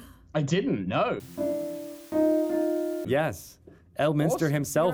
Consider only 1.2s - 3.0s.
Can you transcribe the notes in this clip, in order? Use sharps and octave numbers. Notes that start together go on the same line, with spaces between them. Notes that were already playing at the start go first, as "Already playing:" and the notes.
Already playing: F2 C3 E3
D4 E4
D#4 F4
D#4 F4